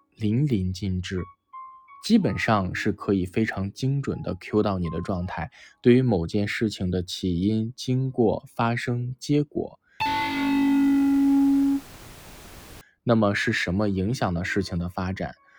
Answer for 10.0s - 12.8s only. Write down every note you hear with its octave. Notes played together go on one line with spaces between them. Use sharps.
C#4 A5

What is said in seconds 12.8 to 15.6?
那么是什么影响了事情的发展？